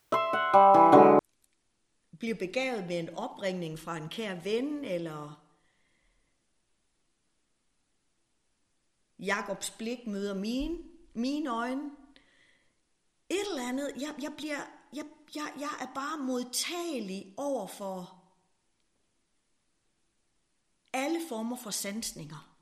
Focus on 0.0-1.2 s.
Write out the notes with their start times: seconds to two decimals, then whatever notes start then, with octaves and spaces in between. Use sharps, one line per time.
0.12 E5 C6
0.33 F#5
0.53 G3
0.74 E3
0.92 D3 F#3 G#3